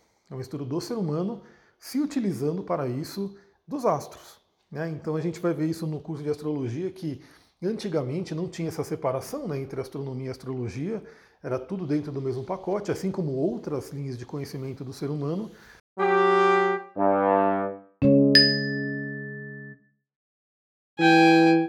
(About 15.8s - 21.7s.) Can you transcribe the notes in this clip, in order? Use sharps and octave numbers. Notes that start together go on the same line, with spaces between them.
F#3 G4
G2
C#3 G#3 C#4 C#5
A6
E3 G5 G#5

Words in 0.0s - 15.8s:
é um estudo do ser humano se utilizando para isso dos astros. Né. Então a gente vai ver isso no curso de astrologia que antigamente não tinha essa separação né, entre astronomia e astrologia, era tudo dentro do mesmo pacote, assim como outras linhas de conhecimento do ser humano,